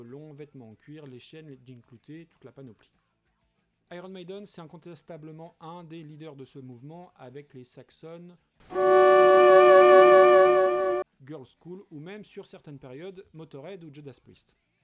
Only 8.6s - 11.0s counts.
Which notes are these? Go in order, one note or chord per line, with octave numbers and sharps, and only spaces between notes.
F#4 D5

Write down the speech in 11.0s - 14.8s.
Girls School, ou même sur certaines périodes, Motorhead ou Judas Priest.